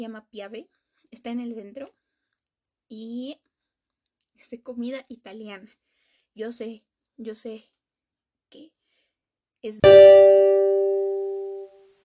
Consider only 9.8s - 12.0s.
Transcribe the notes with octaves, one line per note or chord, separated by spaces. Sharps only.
G4 D5